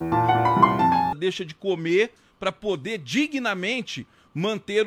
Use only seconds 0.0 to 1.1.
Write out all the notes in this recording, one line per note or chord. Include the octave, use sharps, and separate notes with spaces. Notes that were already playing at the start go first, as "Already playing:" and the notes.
Already playing: E2
A#2 A5
F#5
A#2
B5
C2
C6
F2 A5
G#5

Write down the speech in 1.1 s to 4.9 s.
deixa de comer para poder dignamente manter